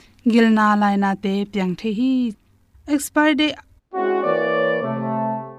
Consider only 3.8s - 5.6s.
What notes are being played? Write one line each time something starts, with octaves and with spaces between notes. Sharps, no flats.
G#3 C4 C#4 E4 F#4
E3 A#3 C#5 D5
C3 A3